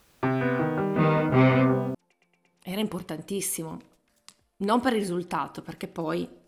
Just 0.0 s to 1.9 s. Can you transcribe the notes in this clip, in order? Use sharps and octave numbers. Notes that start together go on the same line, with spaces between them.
C3
B3
D#3
G3
D#3 B3
B3
C3 G3
B3
G3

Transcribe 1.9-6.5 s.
era importantissimo non per il risultato, perché poi